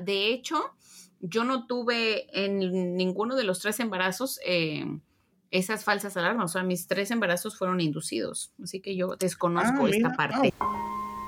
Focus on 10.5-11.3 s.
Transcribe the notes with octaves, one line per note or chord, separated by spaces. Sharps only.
G#3 C6
A#5